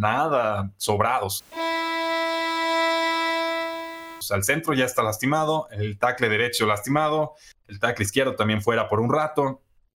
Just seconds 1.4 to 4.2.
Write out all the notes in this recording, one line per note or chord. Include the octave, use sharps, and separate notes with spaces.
E4 E5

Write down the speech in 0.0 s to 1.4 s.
nada sobrados.